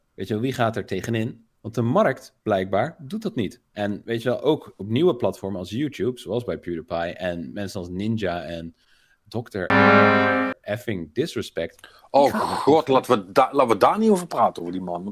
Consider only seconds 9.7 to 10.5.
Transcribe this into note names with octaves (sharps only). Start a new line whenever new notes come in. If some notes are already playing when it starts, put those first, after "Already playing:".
Already playing: G#2 G3 C4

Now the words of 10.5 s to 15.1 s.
Effing Disrespect. Oh god, laten we, da- laten we daar niet over praten, over die man, want